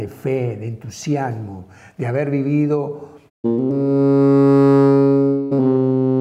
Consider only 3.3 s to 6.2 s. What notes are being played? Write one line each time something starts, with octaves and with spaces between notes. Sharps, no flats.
A#2
C3
C#3
C#3
C3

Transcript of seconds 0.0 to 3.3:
de fe, de entusiasmo, de haber vivido